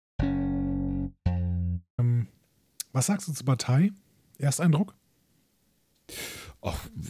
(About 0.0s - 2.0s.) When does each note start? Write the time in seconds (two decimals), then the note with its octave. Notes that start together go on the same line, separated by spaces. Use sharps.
0.19 F#1 C#4
1.26 F2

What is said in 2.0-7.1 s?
Ähm, was sagst du zur Partei? Ersteindruck? Och,